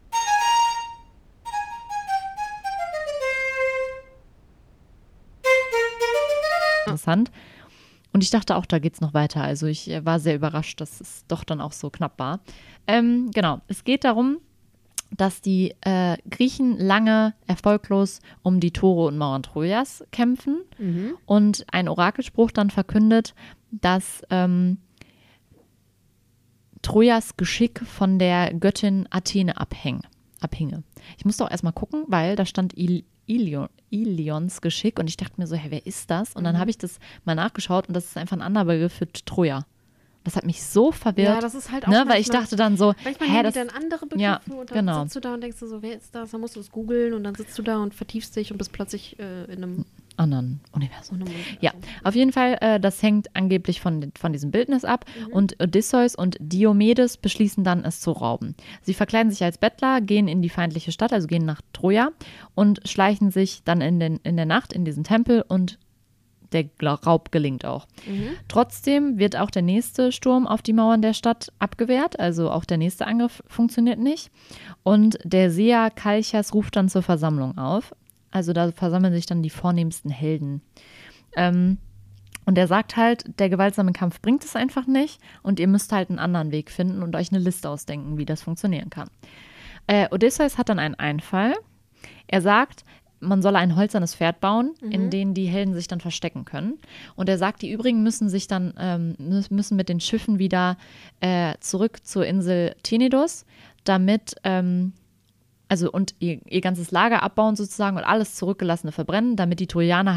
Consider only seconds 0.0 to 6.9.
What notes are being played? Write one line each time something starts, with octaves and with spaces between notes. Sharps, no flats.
A#5
G#5
A#5
A#5
G#5
A#5
G#5
G5
G#5
G5
F5
D#5
D5
C5
C5
A#4
A#4
D5
D5
D#5
F5
D#5